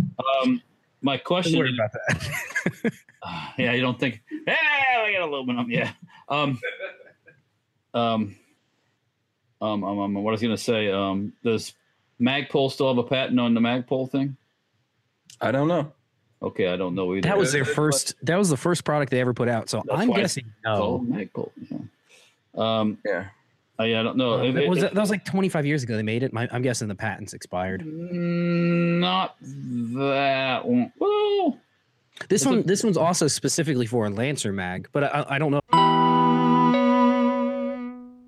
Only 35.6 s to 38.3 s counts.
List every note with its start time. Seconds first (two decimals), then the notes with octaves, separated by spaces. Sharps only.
35.73 E3 B3 G4 B5
36.74 C#5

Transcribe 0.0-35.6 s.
Um, my don't question. worry about that. yeah, you don't think. Hey, I got aluminum. Yeah. Um. Um. Um. um, um, what I was gonna say. Um. Does Magpul still have a patent on the Magpul thing? I don't know. Okay, I don't know either. that was their first. That was the first product they ever put out. So That's I'm guessing Oh, no. Magpul. Yeah. Um. Yeah, I, I don't know. If that it- was if- that was like 25 years ago they made it. My, I'm guessing the patent's expired. Mm, Not that one. Well, This one, this one's also specifically for a Lancer mag, but I, I don't know